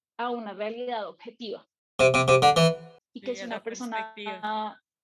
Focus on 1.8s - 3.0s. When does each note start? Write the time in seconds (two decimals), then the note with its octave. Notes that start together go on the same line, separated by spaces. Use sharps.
2.00 C3
2.14 C3
2.28 C3
2.42 D3
2.56 E3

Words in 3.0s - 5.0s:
Y que si una persona